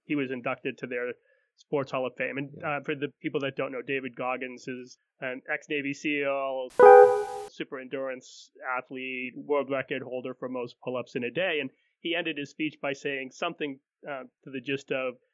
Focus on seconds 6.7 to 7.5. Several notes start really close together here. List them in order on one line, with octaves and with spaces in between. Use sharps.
B4 G#4 G5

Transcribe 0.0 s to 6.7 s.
He was inducted to their Sports Hall of Fame. And uh, for the people that don't know, David Goggins is an ex Navy SEAL,